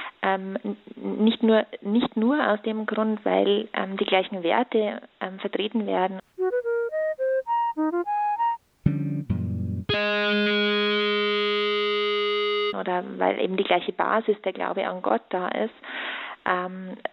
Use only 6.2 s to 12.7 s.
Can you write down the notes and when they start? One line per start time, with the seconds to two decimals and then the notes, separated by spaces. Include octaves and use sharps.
6.38 F#4
6.51 B4
6.64 A#4
6.91 D#5
7.19 C5
7.47 A#5
7.76 D#4
7.92 F4
8.06 G#5
8.38 A#5
8.86 D3 F3 G3 C#4
9.29 F#2 A#2 E3 G3
9.90 G#4 D#5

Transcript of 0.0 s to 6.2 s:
Ähm, nicht nur nicht nur aus dem Grund, weil ähm, die gleichen Werte ähm, vertreten werden